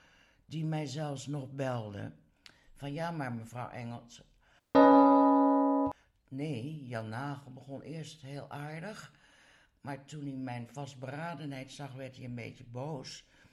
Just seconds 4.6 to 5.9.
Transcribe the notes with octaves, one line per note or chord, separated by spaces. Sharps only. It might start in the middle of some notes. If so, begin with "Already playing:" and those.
C#4 B4 D#5 A5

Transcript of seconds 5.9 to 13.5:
Nee, Jan Nagel begon eerst heel aardig. Maar toen hij mijn vastberadenheid zag, werd hij een beetje boos.